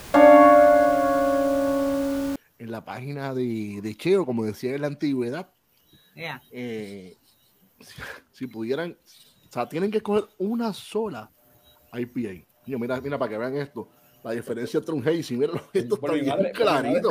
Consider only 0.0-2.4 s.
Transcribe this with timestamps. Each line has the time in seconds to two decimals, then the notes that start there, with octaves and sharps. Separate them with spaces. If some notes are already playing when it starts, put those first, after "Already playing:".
0.14 C#4 D4 C#5 F5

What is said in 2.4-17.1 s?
en la página de, de Cheo, como decía en la antigüedad. Yeah. Eh, si, si pudieran, o sea, tienen que coger una sola IPA. Mira, mira, para que vean esto. La diferencia entre un hazy, mira, esto está Por mi bien madre, por mi clarito,